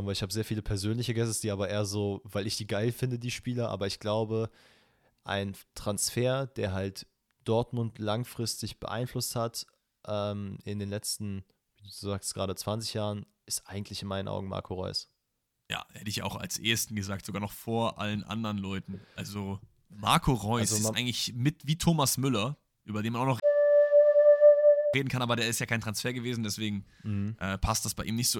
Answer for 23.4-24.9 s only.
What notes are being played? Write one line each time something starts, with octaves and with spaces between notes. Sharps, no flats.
D5